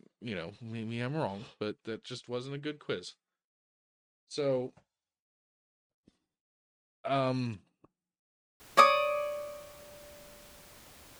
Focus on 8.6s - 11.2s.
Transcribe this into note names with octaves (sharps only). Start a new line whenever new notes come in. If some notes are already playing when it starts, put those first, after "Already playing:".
C#5 D5 D6 D#6